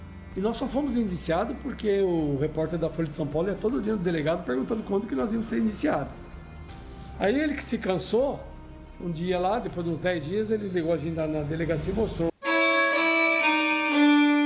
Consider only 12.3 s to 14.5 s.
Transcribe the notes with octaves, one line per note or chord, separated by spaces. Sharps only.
E4 C#5
E4 D5
D#4
D4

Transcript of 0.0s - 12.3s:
e nós só fomos indiciados porque o repórter da Folha de São Paulo ia todo dia no delegado perguntando quando que nós íamos ser indiciados. Aí ele que se cansou, um dia lá, depois de uns 10 dias, ele ligou a gente na delegacia, mostrou